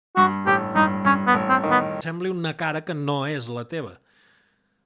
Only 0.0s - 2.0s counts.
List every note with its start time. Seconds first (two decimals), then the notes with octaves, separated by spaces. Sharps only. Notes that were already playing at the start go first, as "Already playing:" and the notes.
0.16 G2 F#4
0.46 A1 G4
0.75 G2 D#4
1.05 G2 C#4
1.27 B3
1.34 A1
1.49 C4
1.63 D#3
1.71 B3